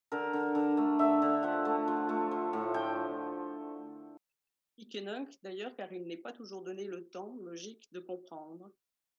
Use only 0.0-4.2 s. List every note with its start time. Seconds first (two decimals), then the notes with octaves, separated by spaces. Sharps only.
0.12 D3 A#4
0.33 D3
0.55 D3
0.77 A3
0.99 D3 E5
1.22 D3
1.43 F3 F#5
1.65 A3
1.88 F3
2.09 A3
2.31 F3
2.53 A2
2.74 F3 G5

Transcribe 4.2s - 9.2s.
Ikenunk, d'ailleurs, car il n'est pas toujours donné le temps logique de comprendre,